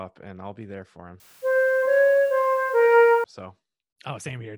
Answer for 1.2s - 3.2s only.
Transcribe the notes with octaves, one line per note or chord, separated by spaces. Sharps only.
C5
C#5
C5
A#4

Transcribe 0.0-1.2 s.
up and i'll be there for him